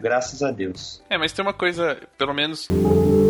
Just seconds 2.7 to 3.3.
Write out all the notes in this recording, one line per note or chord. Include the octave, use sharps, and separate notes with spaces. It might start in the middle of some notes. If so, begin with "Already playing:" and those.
Already playing: F2 D3 G3
G#4
A4
D3 G3 A4